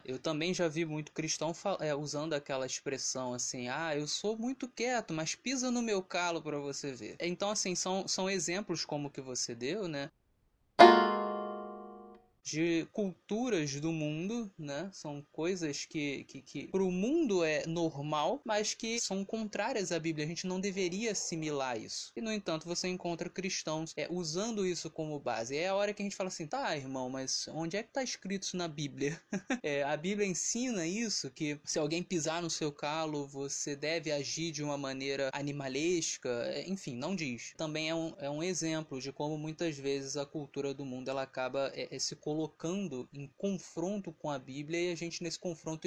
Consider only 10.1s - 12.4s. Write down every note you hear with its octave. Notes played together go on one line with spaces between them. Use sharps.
G#3 A#3 F4 F#4 A4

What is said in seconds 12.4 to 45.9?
De culturas do mundo, né? São coisas que, que, que pro mundo é normal, mas que são contrárias à Bíblia. A gente não deveria assimilar isso. E, no entanto, você encontra cristãos é, usando isso como base. É a hora que a gente fala assim: tá, irmão, mas onde onde é que está escrito isso na Bíblia? é, a Bíblia ensina isso, que se alguém pisar no seu calo, você deve agir de uma maneira animalesca, é, enfim, não diz. Também é um, é um exemplo de como muitas vezes a cultura do mundo ela acaba é, é, se colocando em confronto com a Bíblia e a gente nesse confronto